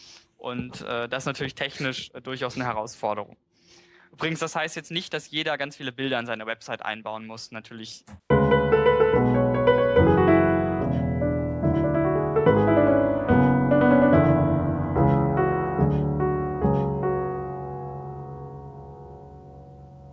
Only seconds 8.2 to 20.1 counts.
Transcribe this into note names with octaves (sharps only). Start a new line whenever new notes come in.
D2 C#3 G#3 B4
B4
A4
B4
A4
B1 B2 G#3 B4
C#5
C#5
B4
C#5
F#1 F#2 E3 B4
G#4
F#4
E4
E1 E2 C#3 G#3
D4
D2 D3 F#3 E4
E4
D4
E4
F#4
G#4
A4
G#1 G#2 G#3 B4
G#4
E4
D4
C#4
F#1 F#2 C#3 B3
D4
B3
C#4
D4
F#1 E2 D3 E4
C#2 C#3 E3 G#3
F#4
D2 D3 F#3 G#4
F#4
C#2 C#3 F#3 G#4
F#4